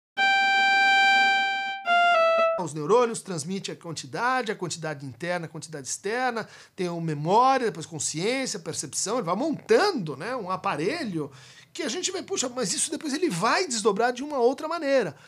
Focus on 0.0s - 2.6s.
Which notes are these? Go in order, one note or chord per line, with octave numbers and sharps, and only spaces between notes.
G5
F5
E5